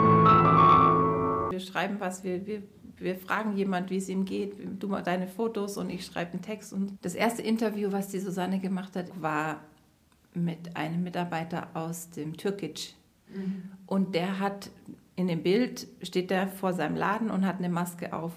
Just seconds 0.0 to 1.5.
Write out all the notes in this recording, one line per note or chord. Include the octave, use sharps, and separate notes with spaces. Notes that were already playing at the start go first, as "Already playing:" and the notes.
Already playing: A2 E3 A3 E4 C#6
E6
D6
C#6
D6